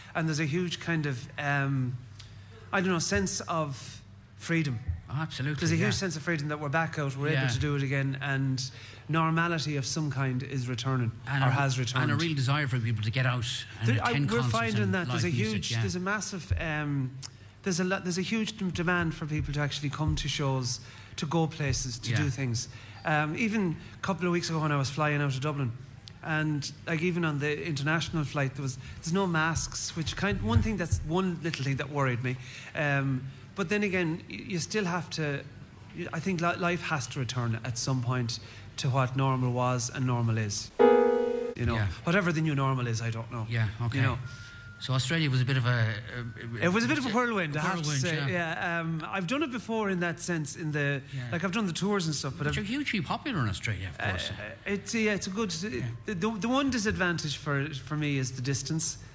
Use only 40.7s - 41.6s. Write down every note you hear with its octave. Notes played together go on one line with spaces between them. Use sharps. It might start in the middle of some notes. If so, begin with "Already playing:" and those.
A#3 B3 G#4